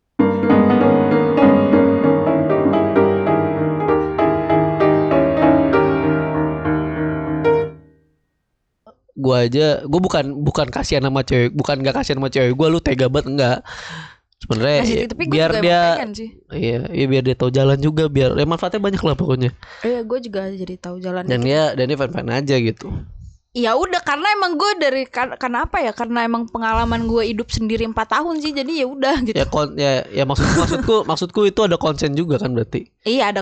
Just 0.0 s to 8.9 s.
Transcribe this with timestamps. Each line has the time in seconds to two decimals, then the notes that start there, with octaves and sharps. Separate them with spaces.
0.19 G2 A#3
0.43 A#3
0.50 G2 G#3 B3
0.70 B3
0.80 D#3 A#3 C#4
1.11 D#3 A#3
1.37 C#4
1.42 G2 G#3 B3
1.73 G2 A#3 C#4
2.04 D#3 A#3 C#4
2.26 C#4 E4
2.34 D#3
2.49 D#4 G4
2.65 G2
2.73 E4 G#4
2.96 G2 G4 A#4
3.26 D#3 E4 G#4
3.57 D#3
3.80 G#4
3.88 D#2 G4 A#4
4.18 D#2 E4 G#4
4.49 D#3 E4 G#4
4.80 D#3 D#4 G4
5.11 D#2 C#4 E4
5.37 D#4
5.42 D#2 C#4 E4
5.72 D#3 G4 A#4
6.03 D#3
6.34 D#2
6.65 D#2
6.96 D#3
7.27 D#3
7.44 A#4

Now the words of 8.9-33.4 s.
gue aja gue bukan bukan kasihan sama cewek bukan gak kasihan sama cewek gue lu tega banget enggak sebenarnya Nah, ya, biar dia iya ya biar dia tahu jalan juga biar ya manfaatnya banyak lah pokoknya Iya, gue juga jadi tahu jalan. dan gitu. dia dan dia fan fan aja gitu Ya udah karena emang gue dari kar- karena apa ya? Karena emang pengalaman gue hidup sendiri empat tahun sih. Jadi ya udah gitu. ya kon ya ya maksud maksudku maksudku itu ada konsen juga kan berarti Iya ada